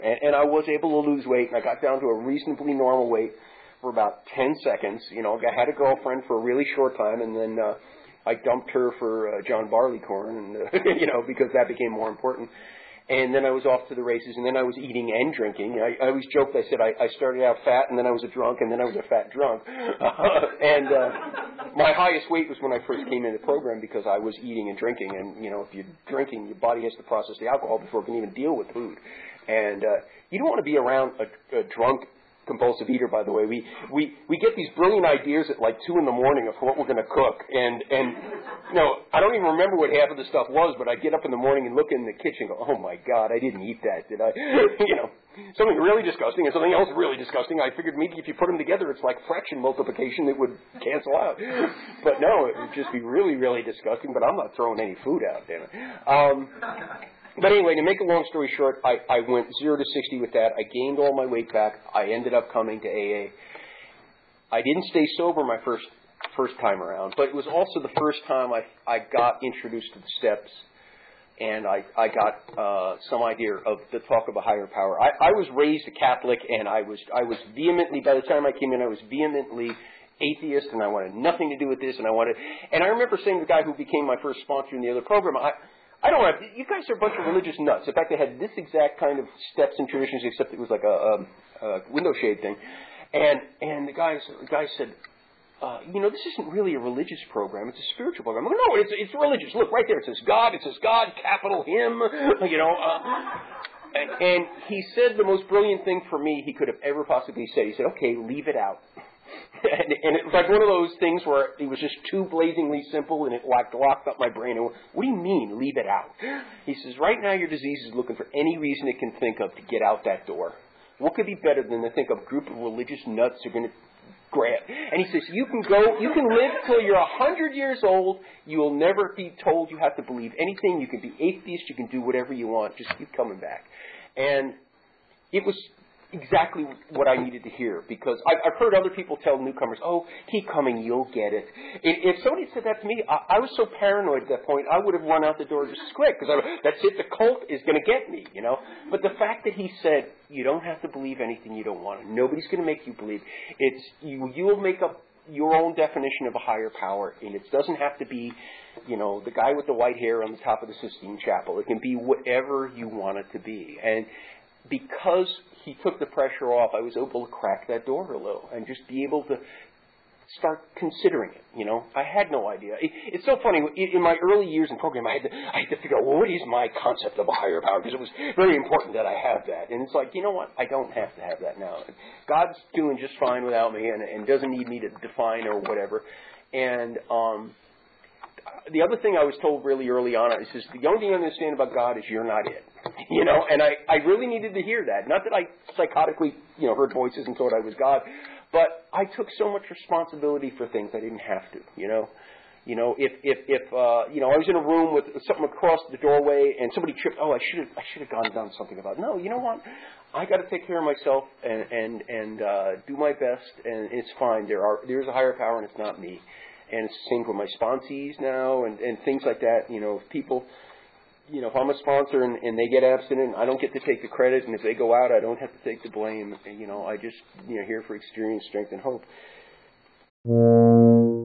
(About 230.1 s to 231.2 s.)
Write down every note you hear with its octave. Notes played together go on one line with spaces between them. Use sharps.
A#2